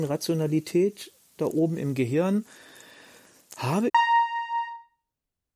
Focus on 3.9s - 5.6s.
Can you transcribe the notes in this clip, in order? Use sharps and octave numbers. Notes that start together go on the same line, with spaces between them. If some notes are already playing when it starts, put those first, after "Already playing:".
A#5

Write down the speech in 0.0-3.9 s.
Rationalität da oben im Gehirn habe